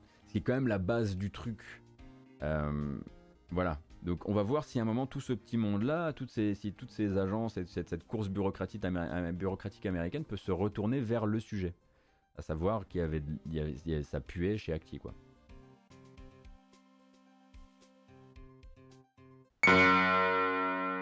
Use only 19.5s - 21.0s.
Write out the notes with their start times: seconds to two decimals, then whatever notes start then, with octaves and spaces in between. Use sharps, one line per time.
19.63 F#2 C#7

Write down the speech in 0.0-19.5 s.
Ce qui est quand même la base du truc. voilà. Donc on va voir si à un moment tout ce petit monde-là, toutes ces, toutes ces agences, cette, cette course bureaucratique, bureaucratique américaine peut se retourner vers le sujet à savoir qu'il y avait, ça puait chez Acti quoi.